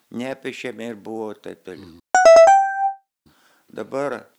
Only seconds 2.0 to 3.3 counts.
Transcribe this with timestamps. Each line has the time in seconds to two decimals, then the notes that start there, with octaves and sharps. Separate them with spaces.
2.15 F#5
2.25 E5
2.36 E5
2.47 G5